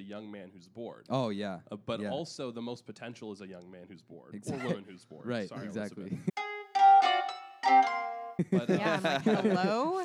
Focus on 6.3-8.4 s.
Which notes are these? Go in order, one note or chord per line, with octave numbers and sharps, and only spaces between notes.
G#4
G4 A#4
F4 F#4 A4 D5
E6
C4 G4 A#5
A#3 C6